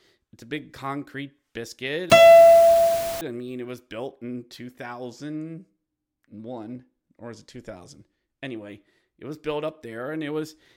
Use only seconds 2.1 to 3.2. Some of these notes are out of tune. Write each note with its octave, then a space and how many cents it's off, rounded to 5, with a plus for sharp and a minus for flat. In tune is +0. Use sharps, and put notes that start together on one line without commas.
E5 +30